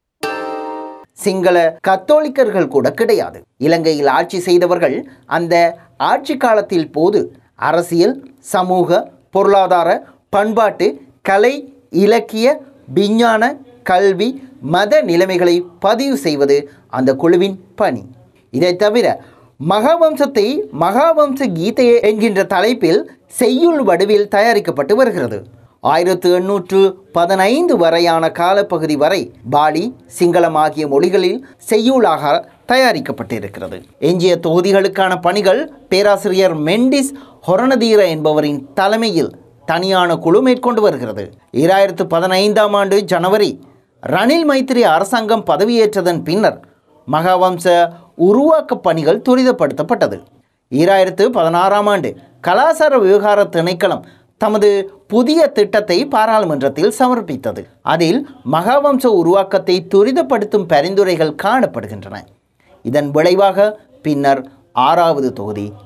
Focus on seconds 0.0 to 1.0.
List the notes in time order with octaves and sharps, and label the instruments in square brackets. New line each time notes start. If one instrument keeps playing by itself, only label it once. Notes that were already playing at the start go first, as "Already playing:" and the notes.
[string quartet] D4 C5 A#5 [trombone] D#4 [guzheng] G4 [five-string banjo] A4